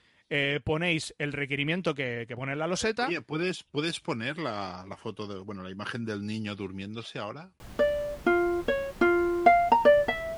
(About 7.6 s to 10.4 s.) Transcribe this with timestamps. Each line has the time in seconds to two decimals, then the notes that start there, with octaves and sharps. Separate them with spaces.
7.79 D5
8.26 F4
8.68 C#5
9.01 F4
9.46 F5
9.72 A#5
9.85 D5
10.08 E5